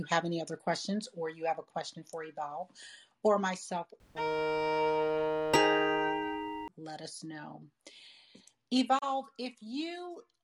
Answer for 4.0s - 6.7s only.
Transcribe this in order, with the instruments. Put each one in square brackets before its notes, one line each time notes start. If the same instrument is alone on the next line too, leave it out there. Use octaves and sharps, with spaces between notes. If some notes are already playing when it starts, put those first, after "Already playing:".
[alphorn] D#3 [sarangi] A#4
[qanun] D#4 G#4 [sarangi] G5 [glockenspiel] A#5 B6 F7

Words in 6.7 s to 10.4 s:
let us know. Evolve, if you